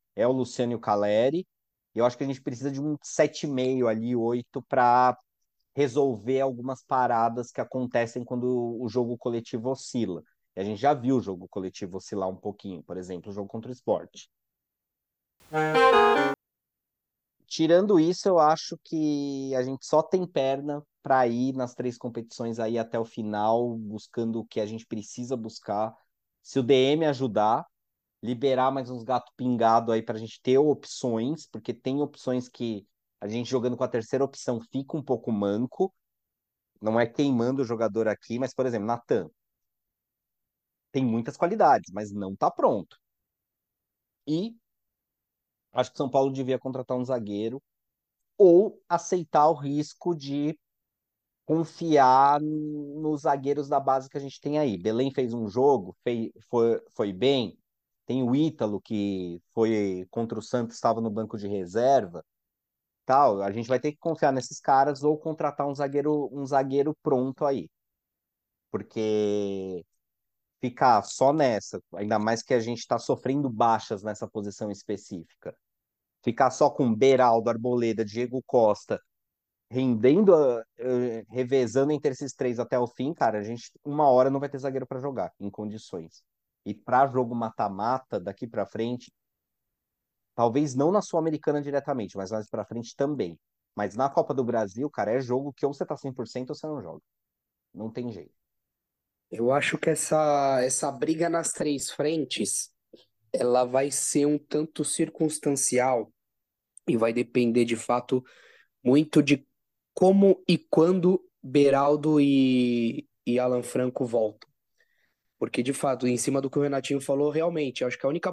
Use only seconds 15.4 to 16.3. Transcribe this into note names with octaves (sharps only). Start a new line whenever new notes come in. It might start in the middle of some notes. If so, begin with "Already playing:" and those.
D#3
C4 A#4 C6
A#3 B3 G#4
C#3 C4 D4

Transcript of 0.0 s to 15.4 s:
é o Luciano e o Caleri. E eu acho que a gente precisa de um 7,5 ali, 8 para resolver algumas paradas que acontecem quando o jogo coletivo oscila. E a gente já viu o jogo coletivo oscilar um pouquinho, por exemplo, o jogo contra o esporte.